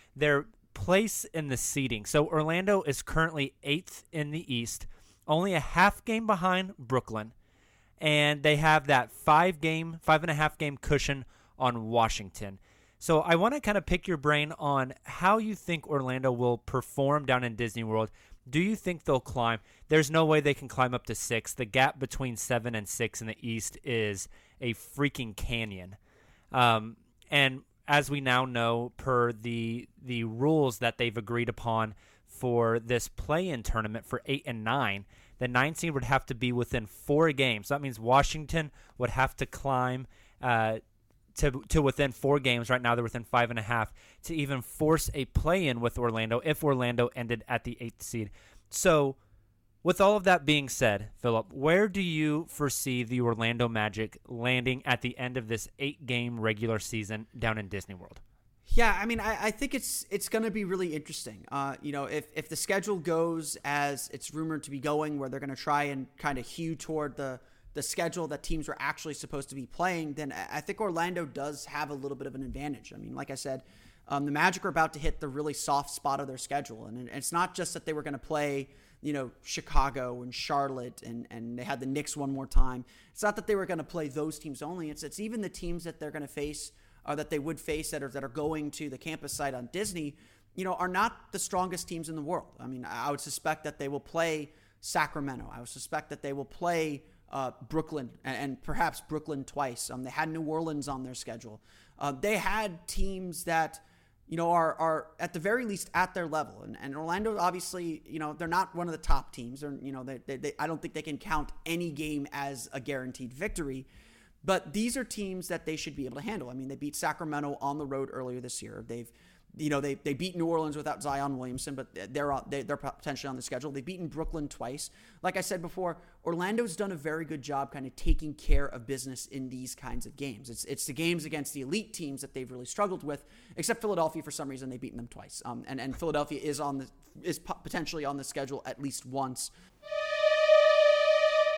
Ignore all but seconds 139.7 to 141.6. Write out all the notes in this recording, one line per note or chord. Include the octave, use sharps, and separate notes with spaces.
D5 D#5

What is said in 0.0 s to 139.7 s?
their place in the seeding. So Orlando is currently eighth in the East, only a half game behind Brooklyn, and they have that five game, five and a half game cushion on Washington. So I want to kind of pick your brain on how you think Orlando will perform down in Disney World. Do you think they'll climb? There's no way they can climb up to six. The gap between seven and six in the East is a freaking canyon. Um, and as we now know, per the the rules that they've agreed upon for this play-in tournament for eight and nine, the nine seed would have to be within four games. So that means Washington would have to climb uh, to to within four games. Right now, they're within five and a half to even force a play in with Orlando if Orlando ended at the eighth seed. So, with all of that being said, Philip, where do you foresee the Orlando Magic landing at the end of this eight game regular season down in Disney World? Yeah, I mean, I, I think it's it's going to be really interesting. Uh, you know, if if the schedule goes as it's rumored to be going, where they're going to try and kind of hew toward the the schedule that teams were actually supposed to be playing, then I think Orlando does have a little bit of an advantage. I mean, like I said, um, the Magic are about to hit the really soft spot of their schedule, and it's not just that they were going to play, you know, Chicago and Charlotte, and and they had the Knicks one more time. It's not that they were going to play those teams only. It's it's even the teams that they're going to face, or that they would face that are that are going to the campus site on Disney. You know, are not the strongest teams in the world. I mean, I would suspect that they will play Sacramento. I would suspect that they will play uh, Brooklyn and, perhaps Brooklyn twice. Um, they had New Orleans on their schedule. Uh, they had teams that you know are are at the very least at their level. And, and Orlando, obviously, you know they're not one of the top teams. You know they, they, they I don't think they can count any game as a guaranteed victory. But these are teams that they should be able to handle. I mean, they beat Sacramento on the road earlier this year. They've you know, they, they beat New Orleans without Zion Williamson, but they're they, they're potentially on the schedule. They've beaten Brooklyn twice. Like I said before, Orlando's done a very good job kind of taking care of business in these kinds of games. It's it's the games against the elite teams that they've really struggled with, except Philadelphia for some reason they've beaten them twice. Um, and and Philadelphia is on the is potentially on the schedule at least once